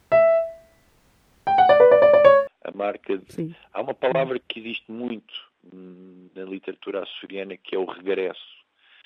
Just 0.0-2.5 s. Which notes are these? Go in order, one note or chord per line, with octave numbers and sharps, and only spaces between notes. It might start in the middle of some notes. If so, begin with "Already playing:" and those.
E5
G5
F#5
D5
B4
D5
D5
D5
C#5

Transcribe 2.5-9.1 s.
A marca de... Há uma palavra que existe muito na literatura açoriana que é o regresso.